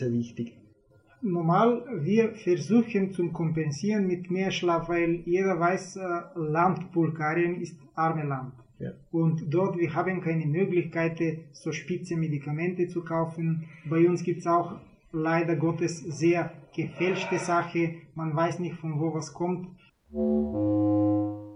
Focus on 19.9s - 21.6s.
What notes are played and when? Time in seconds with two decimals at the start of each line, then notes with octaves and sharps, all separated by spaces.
20.08 D2
20.49 G#2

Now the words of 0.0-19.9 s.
sehr wichtig normal wir versuchen zu kompensieren mit mehr Schlaf, weil jeder weiß, äh, Land Bulgarien ist arme Land. Ja. Und dort, wir haben keine Möglichkeit, so spitze Medikamente zu kaufen. Bei uns gibt's auch leider Gottes sehr gefälschte Sache. Man weiß nicht, von wo was kommt.